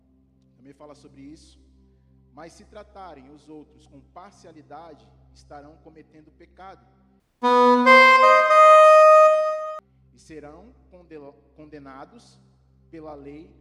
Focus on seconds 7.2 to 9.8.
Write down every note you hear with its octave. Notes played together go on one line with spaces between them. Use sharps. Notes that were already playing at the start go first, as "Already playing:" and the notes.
B3
C5
D#5
D#5